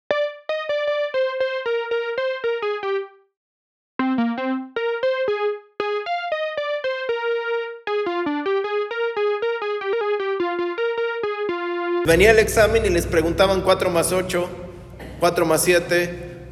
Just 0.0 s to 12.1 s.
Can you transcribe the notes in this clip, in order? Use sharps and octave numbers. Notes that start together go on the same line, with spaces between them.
D5
D#5
D5
D5
C5
C5
A#4
A#4
C5
A#4
G#4
G4
C4
A#3
C4
A#4
C5
G#4
G#4
F5
D#5
D5
C5
A#4
G#4
F4
D4
G4
G#4
A#4
G#4
A#4
G#4
G4
A#4
G#4
G4
F4
F4
A#4
A#4
G#4
F4